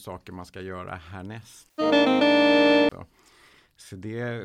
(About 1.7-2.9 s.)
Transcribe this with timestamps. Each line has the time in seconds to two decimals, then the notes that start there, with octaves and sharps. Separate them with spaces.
1.79 G#2 D#3 A#3 D#4
1.93 D4
2.07 C4
2.21 D4